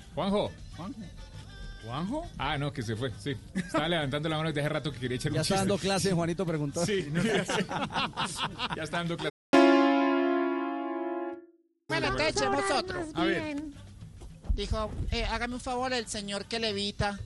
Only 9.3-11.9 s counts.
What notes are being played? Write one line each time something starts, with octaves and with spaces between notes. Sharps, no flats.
C#4 E4 F4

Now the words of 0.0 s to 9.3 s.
Juanjo. Juanjo. ¿Juanjo? Ah, no, que se fue, sí. Estaba levantando la mano desde hace rato que quería echar Ya un está chiste. dando clase, Juanito preguntó. Sí. ya está dando clase.